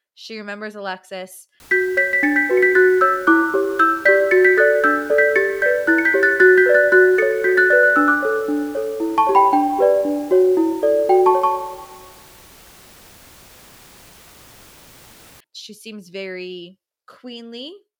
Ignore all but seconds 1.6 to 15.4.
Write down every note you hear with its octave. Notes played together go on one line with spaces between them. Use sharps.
F#4 G6 B6
C#5 G6 B6
B6
D4 A6 C#7
G6 B6
F#4 B4
C#7
G6 B6
F#4 F#6 A6
C#5 E6 G6
E4 D6 F#6
G4 C#5
E4 E6 G6
G4 D5 G6 B6
F#4 A6 C#7
G6 B6
A4 D5 F#6 A6
D4 E6 G6
A4 D5
G6 B6
G4 A6 C#7
B4 D5 G6 B6
E4 F#6 A6
C#7
G6 B6
G4 C#5
F#6 A6
F#4 F#6 A6
G6 B6
B4 D5
F#6 A6
F#4 F#6 A6
A4 C#5 A6 C#7
F#4 G6 B6
F#6 A6
B4 D5 F#6 A6
F#6
D4 E6
D6 F#6
A4 C#5
D4
A4 C#5
E4
A5 C#6
G4 C#5
G5 B5
D4 G5
G4 B4 D5
D4
F#4 C#5
E4
A4 D5
F#4 G5
A5 C#6
C#5
A5 C#6